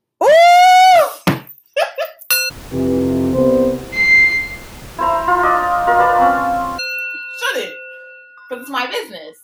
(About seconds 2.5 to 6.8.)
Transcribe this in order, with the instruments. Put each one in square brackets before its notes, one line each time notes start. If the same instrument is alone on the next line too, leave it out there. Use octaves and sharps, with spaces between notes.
[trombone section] F2 C3 E3
C2 B3 C5
[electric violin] C7
[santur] E4 C5 A#5
F4
D4 D#5 D6
F4 A#4
B4 D5 A5
C4 C#4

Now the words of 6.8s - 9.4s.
Because it's my business.